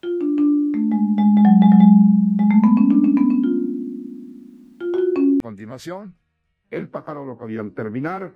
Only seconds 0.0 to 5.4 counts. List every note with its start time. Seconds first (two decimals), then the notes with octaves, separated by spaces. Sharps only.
0.03 F4
0.21 D4
0.38 D4
0.74 A3
0.92 G#3
1.18 G#3
1.37 G#3
1.45 F#3
1.62 G#3
1.72 F#3
1.80 G#3
2.39 G#3
2.51 A3
2.64 B3
2.77 C#4
2.91 D4
3.04 C#4
3.17 B3
3.30 C#4
3.44 F4
4.81 F4
4.94 F#4
4.98 F4
5.16 C#4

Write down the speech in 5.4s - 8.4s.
continuación El pájaro loco y al terminar